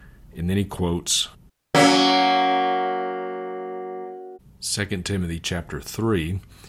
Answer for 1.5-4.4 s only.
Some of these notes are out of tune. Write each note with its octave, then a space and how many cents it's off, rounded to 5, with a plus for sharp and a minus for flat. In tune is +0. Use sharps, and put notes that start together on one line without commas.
F#3 +0 A#3 +0 C#4 +20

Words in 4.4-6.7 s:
2 Timothy chapter 3